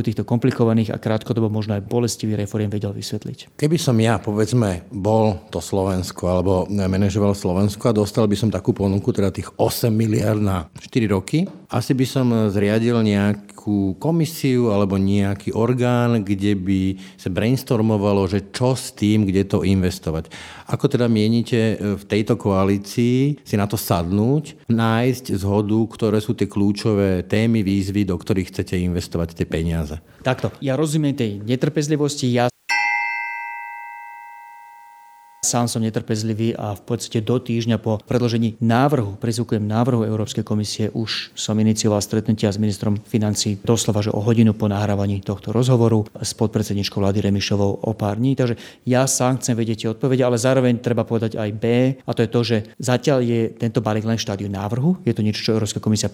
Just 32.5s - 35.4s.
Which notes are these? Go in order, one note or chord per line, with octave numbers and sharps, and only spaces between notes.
G#5 A#5 G6 B6 C7 E7